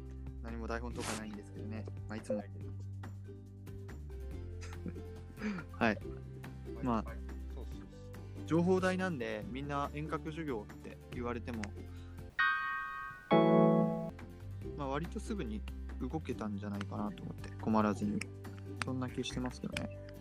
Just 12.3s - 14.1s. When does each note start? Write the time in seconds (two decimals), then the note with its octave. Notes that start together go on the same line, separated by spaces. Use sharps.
12.39 C#6 D#6 F#6 G6 A#6
13.31 E3 F#3 A3 E5 G#5 C#6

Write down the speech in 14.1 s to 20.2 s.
まあ、割とすぐに動けたんじゃないかなと思って困らずに。そんな気してますけどね。